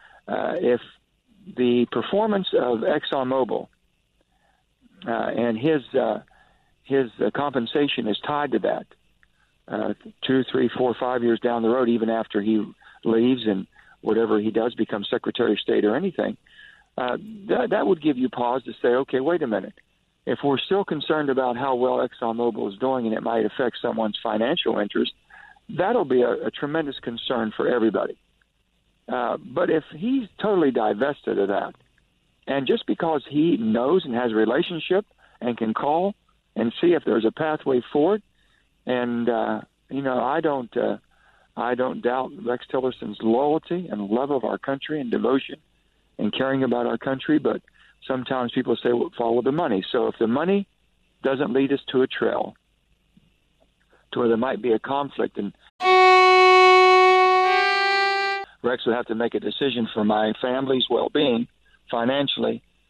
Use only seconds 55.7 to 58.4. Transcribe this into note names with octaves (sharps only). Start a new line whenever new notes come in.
F#4
G4